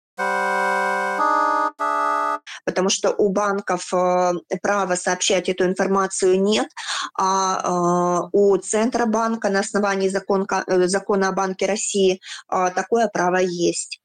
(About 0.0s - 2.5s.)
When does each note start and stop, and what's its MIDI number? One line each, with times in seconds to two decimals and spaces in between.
0.19 1.18 55
0.19 1.18 72
0.19 1.18 78
1.18 1.67 62
1.18 1.67 63
1.18 1.67 68
1.80 2.35 62
1.80 2.35 68
1.80 2.35 76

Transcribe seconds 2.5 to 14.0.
потому что у банков а, права сообщать эту информацию нет, а у Центробанка на основании закон, э, закона о Банке России такое право есть.